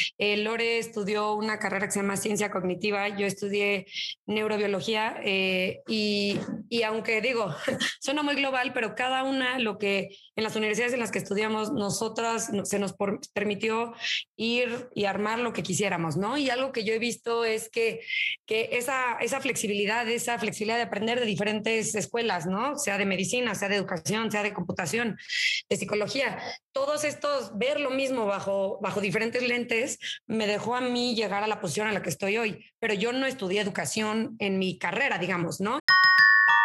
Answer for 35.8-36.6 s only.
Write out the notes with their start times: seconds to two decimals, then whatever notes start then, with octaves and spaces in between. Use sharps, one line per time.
35.88 C#6 F#6 A#6
36.04 A#6
36.18 A6
36.48 A#5 D6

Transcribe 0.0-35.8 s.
Eh, Lore estudió una carrera que se llama ciencia cognitiva, yo estudié neurobiología eh, y, y aunque digo, suena muy global, pero cada una, lo que en las universidades en las que estudiamos, nosotras se nos permitió ir y armar lo que quisiéramos, ¿no? Y algo que yo he visto es que, que esa, esa flexibilidad, esa flexibilidad de aprender de diferentes escuelas, ¿no? Sea de medicina, sea de educación, sea de computación, de psicología. Todos estos, ver lo mismo bajo, bajo diferentes lentes, me dejó a mí llegar a la posición en la que estoy hoy. Pero yo no estudié educación en mi carrera, digamos, ¿no?